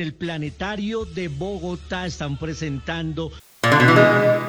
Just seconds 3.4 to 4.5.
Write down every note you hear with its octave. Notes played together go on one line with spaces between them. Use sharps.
A#2
D3
B2
E3
G#3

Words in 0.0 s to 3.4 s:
el planetario de Bogotá están presentando